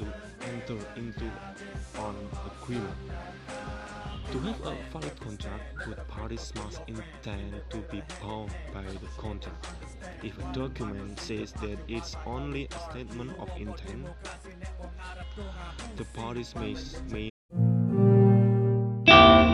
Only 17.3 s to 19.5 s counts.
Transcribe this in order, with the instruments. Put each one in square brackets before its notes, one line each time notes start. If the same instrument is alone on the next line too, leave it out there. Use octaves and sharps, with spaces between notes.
[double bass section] A#2 F3
A#2 C#3 G3
[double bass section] F#1 D#2 C4 [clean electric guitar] E4 G4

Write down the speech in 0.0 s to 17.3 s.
to enter into an agreement. To have a valid contract, both parties must intend to be bound by the contract. If a document says that it's only a statement of intent, the parties may, may